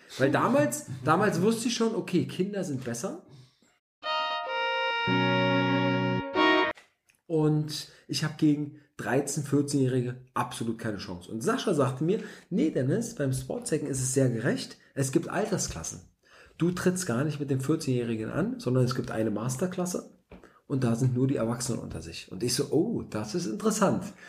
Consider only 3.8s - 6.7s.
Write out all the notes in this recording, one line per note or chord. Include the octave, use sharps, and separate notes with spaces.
D#5 F5 A#5
A#4 C5
B2 F#3 C#4
D#4 E4 F#4 A#4 D#5 C#6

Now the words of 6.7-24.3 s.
Und ich habe gegen 13-, 14-Jährige absolut keine Chance. Und Sascha sagte mir, nee, Dennis, beim Sportzecken ist es sehr gerecht. Es gibt Altersklassen. Du trittst gar nicht mit dem 14-Jährigen an, sondern es gibt eine Masterklasse. und da sind nur die Erwachsenen unter sich. Und ich so, oh, das ist interessant.